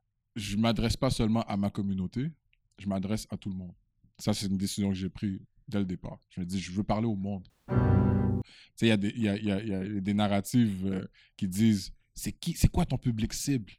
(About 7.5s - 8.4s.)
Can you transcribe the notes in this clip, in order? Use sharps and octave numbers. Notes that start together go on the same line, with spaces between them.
F#1 C2 G2 B2 G3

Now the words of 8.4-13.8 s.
Tu sais, il y, a des- il y a, y a- y a des narratives euh, qui disent, c'est qui, c'est quoi ton public cible?